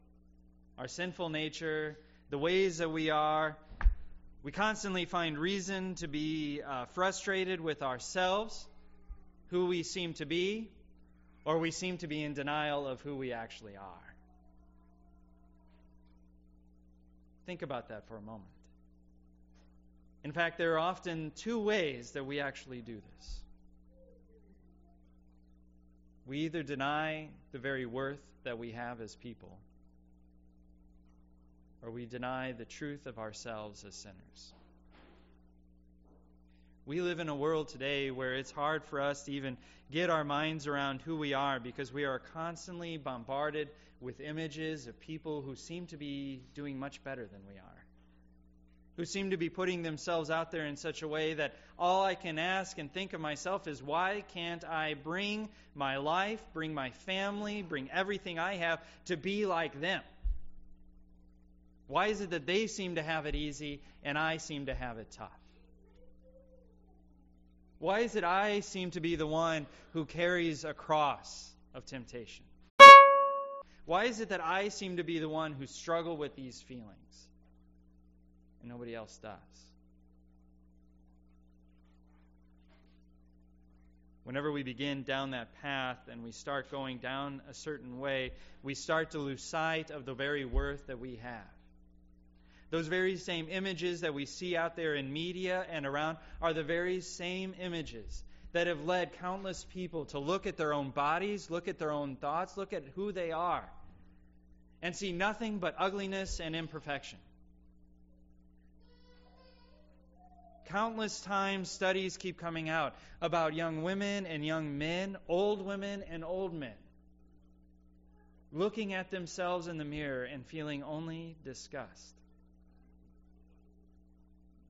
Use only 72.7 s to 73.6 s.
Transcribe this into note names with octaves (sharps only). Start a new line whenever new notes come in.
C#5